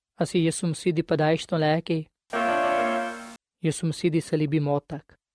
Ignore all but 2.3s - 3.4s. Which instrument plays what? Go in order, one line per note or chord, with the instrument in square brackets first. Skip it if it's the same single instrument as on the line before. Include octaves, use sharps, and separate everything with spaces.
[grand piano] A#3 [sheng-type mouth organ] F4 C#5 E5 G5
[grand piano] D4
D4
A#3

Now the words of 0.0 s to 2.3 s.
ਅਸੀਂ ਯਿਸੂ ਮਸੀਹ ਦੀ ਪਦਾਇਸ਼ ਤੋਂ ਲੈ ਕੇ